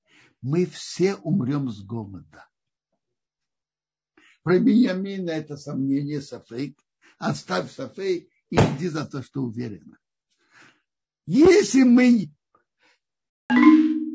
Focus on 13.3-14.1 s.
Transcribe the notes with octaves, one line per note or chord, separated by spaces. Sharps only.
B3
D4
D#4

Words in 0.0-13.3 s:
мы все умрем с голода. Про Бениамина это сомнение, Сафейк. Оставь Сафейк и иди за то, что уверена. Если мы